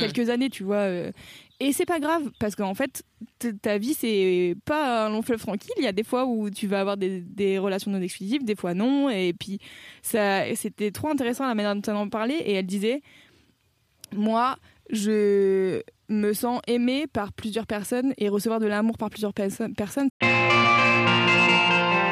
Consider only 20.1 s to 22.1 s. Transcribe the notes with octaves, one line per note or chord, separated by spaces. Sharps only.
A#2 C5
D5
A#2
C5
F3 A#4
C5
F3 A#4
C5
G3